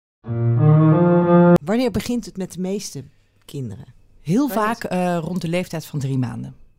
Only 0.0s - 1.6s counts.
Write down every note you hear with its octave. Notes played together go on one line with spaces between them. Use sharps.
A#2
D#3
F3
F3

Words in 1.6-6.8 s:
Wanneer begint het met de meeste kinderen? Heel vaak eh, rond de leeftijd van drie maanden.